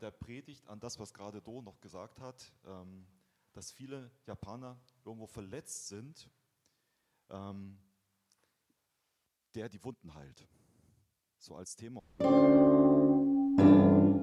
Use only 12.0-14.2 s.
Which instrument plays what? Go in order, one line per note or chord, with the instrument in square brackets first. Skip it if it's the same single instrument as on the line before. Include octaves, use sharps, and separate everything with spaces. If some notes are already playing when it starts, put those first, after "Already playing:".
[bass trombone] D2 [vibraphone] C#4 G5 [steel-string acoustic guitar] C5 D5
[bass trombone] F1 [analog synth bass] G2 [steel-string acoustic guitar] E3 D4 F4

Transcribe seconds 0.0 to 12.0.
der Predigt an das, was gerade Do noch gesagt hat, ähm, dass viele Japaner irgendwo verletzt sind, ähm, der die Wunden heilt. So als Thema